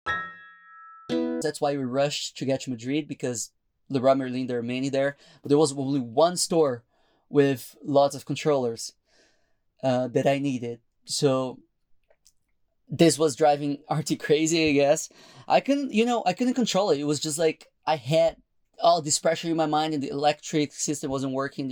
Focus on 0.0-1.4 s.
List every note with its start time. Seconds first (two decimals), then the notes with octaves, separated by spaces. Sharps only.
0.06 E6 G#6 A#6
1.09 B3 E4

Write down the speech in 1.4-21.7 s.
That's why we rushed to get to Madrid because Leroy Merlin, there are many there. But there was only one store with lots of controllers uh, that I needed. So this was driving Arti crazy, I guess. I couldn't, you know, I couldn't control it. It was just like I had all this pressure in my mind and the electric system wasn't working.